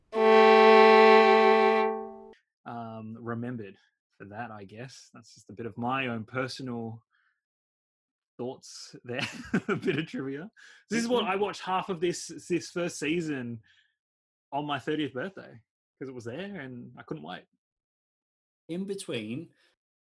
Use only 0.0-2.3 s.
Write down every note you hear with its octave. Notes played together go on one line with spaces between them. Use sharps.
A3 G4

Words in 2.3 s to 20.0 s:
um, remembered for that. I guess that's just a bit of my own personal thoughts there. a bit of trivia. This is what I watched half of this this first season on my thirtieth birthday because it was there and I couldn't wait. in between